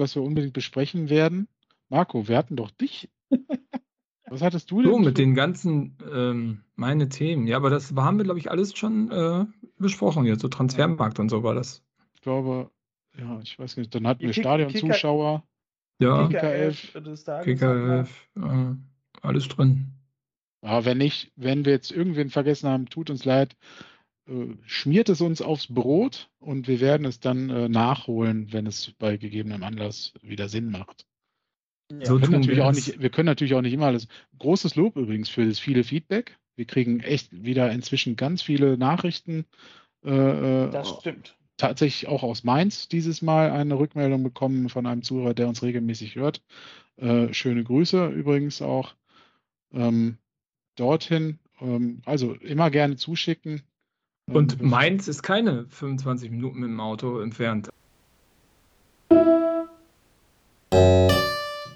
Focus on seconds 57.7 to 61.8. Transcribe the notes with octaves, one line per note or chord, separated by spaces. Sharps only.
E4
F#2
D5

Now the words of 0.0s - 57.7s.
was wir unbedingt besprechen werden? Marco, wir hatten doch dich. Was hattest du denn? So, mit den ganzen, ähm, meine Themen. Ja, aber das haben wir, glaube ich, alles schon äh, besprochen jetzt. So Transfermarkt und so war das. Ich glaube, ja, ich weiß nicht. Dann hatten wir Stadionzuschauer. Ja, KKF, KKF äh, alles drin. Ja, wenn nicht, wenn wir jetzt irgendwen vergessen haben, tut uns leid. äh, schmiert es uns aufs Brot und wir werden es dann äh, nachholen, wenn es bei gegebenem Anlass wieder Sinn macht. Ja. So wir, können natürlich auch nicht, wir können natürlich auch nicht immer alles. Großes Lob übrigens für das viele Feedback. Wir kriegen echt wieder inzwischen ganz viele Nachrichten. Äh, äh das stimmt. Tatsächlich auch aus Mainz dieses Mal eine Rückmeldung bekommen von einem Zuhörer, der uns regelmäßig hört. Äh, schöne Grüße übrigens auch ähm, dorthin. Ähm, also immer gerne zuschicken. Und ähm, Mainz ist keine 25 Minuten mit dem Auto entfernt.